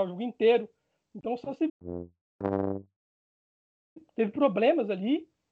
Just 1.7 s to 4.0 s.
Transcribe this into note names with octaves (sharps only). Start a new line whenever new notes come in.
F2
G2